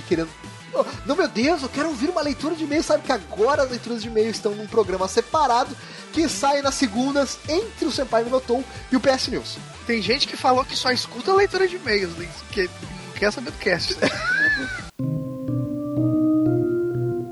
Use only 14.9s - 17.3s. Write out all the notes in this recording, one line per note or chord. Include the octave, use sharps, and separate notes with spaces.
C3 D#3 C4
B2 D4
B2 D#4
B2 F4
B2 F4